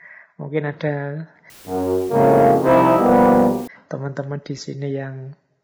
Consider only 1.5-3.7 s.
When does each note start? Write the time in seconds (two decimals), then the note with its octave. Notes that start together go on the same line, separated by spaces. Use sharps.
1.66 F#2
2.10 F2 A2 C#3 F#3 G#3 A#3
2.63 C2 C3 F3 D#4 E4 C5
2.99 B1 F3 G3 A#3 B3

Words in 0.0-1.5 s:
Mungkin ada